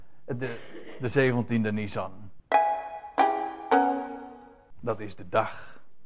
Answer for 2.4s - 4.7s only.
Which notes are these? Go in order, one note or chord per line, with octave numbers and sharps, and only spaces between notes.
E5 G#5
E4 G4 G#4
B3 C#4 A#4